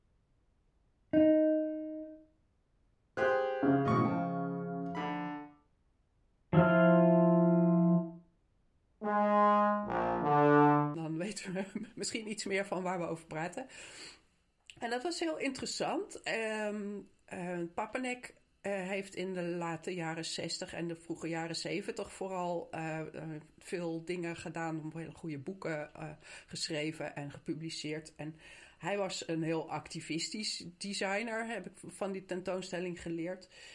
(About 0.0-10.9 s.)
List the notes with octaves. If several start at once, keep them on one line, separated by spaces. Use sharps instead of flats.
D#4
G4 G#4 C5 F#6
C#3
G#2 B2 E3 D#5 C#6
F3 G5 A5
D3 B5
F3 E4 F4 F6
G#3
A#1
D3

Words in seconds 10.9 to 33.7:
Dan weten we misschien iets meer van waar we over praten. En dat was heel interessant. Um, Papanek heeft in de late jaren 60 en de vroege jaren 70 vooral veel dingen gedaan. Hele goede boeken geschreven en gepubliceerd. En hij was een heel activistisch designer, heb ik van die tentoonstelling geleerd.